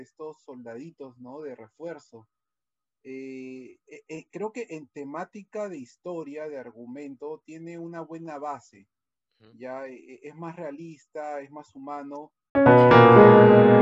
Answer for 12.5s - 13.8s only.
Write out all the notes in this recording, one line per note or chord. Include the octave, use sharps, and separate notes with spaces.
C#4
B2 B3
A#2 A#3
G#3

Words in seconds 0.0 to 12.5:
estos soldaditos ¿no? de refuerzo. Eh, eh, creo que en temática de historia, de argumento, tiene una buena base ya e, e, es más realista, es más humano.